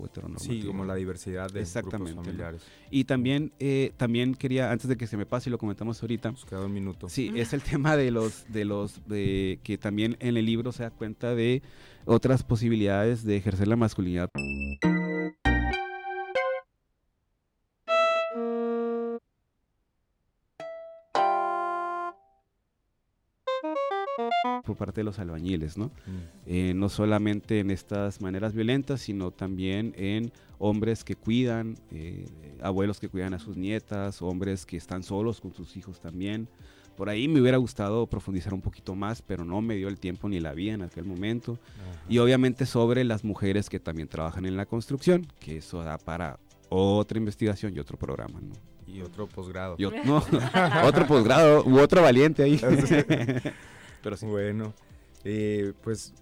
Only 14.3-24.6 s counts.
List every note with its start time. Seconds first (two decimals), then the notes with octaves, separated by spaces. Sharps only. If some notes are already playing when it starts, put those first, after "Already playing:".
14.35 C#2 E7
14.82 F3 D#4 A#4 B6
15.45 B1 A#3 D4 G5 A#5 A#6
15.71 F#4 G5
16.35 C5 F#5 C6
17.89 E5
18.33 A#3
20.60 E5
21.15 G3 F4 E5 G5
23.47 C5
23.63 D#4
23.75 C#5
23.91 G4
24.06 C#5
24.18 A#3
24.31 F5
24.44 B3